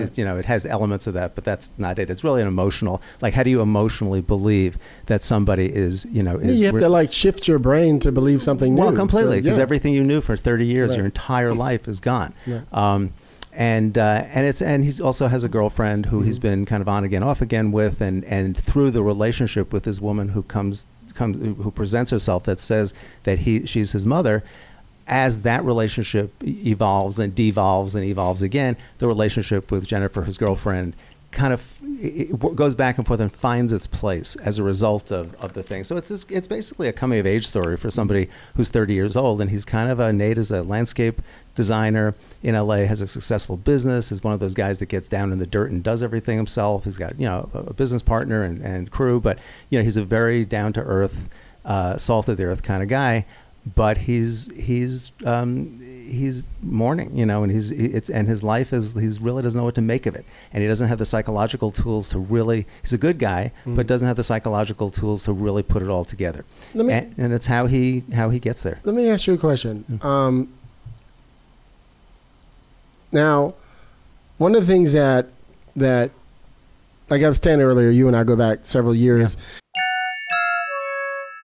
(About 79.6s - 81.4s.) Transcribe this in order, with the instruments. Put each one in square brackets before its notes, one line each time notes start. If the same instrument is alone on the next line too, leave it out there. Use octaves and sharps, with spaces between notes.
[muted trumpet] F#5 [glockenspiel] A6 C#7 F7
[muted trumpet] F5 [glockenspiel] E6 G#6 E7
[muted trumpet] C#5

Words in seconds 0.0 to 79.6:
It, you know, it has elements of that, but that's not it. It's really an emotional. Like, how do you emotionally believe that somebody is, you know, is you have to like shift your brain to believe something new. well, completely, So, because yeah. everything you knew for 30 years, Right. your entire life is gone. Yeah. Um, and uh, and it's and he also has a girlfriend who he's Mhm. been kind of on again, off again with, and and through the relationship with this woman who comes comes who presents herself that says that he she's his mother. As that relationship evolves and devolves and evolves again, the relationship with Jennifer, his girlfriend, kind of it goes back and forth and finds its place as a result of, of the thing. So it's this, it's basically a coming of age story for somebody who's 30 years old, and he's kind of a Nate is a landscape designer in LA, has a successful business, is one of those guys that gets down in the dirt and does everything himself. He's got you know a, a business partner and, and crew, but you know he's a very down to earth, uh, salt of the earth kind of guy. But he's he's um, he's mourning, you know, and he's it's and his life is he's really doesn't know what to make of it, and he doesn't have the psychological tools to really. He's a good guy, but Mhm. doesn't have the psychological tools to really put it all together. Let me- and, and it's how he how he gets there. Let me ask you a question. Mm. Um, now, one of the things that that, like I was saying earlier, you and I go back several years,